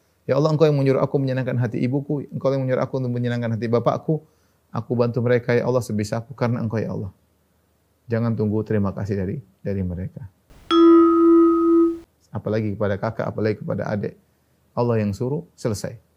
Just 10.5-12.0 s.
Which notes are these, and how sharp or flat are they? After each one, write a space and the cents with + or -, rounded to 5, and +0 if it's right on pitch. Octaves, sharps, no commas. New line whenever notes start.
E4 +25 D#6 +25